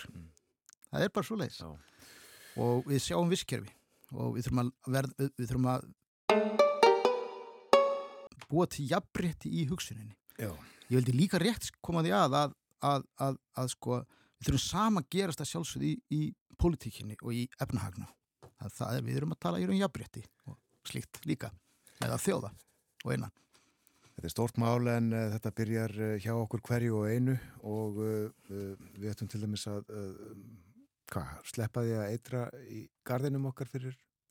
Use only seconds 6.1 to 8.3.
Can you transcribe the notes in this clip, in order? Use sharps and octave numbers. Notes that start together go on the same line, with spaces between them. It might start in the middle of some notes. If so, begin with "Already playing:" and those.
G#3 A3
D5
G4 A#4
B4
C#5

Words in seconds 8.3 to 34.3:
búa til jafnrétti í hugsuninni. Já. Ég vildi líka rétt koma því að að, að, að, að sko, við þurfum sama gerast að sjálfsögði í, í politíkinni og í efnahagnu. Það er, við þurfum að tala í raun jafnrétti og slíkt líka, eða þjóða og einan. Þetta er stórt mál en uh, þetta byrjar uh, hjá okkur hverju og einu og uh, við ættum til dæmis að sleppa því að eitra í gardinum okkar fyrir,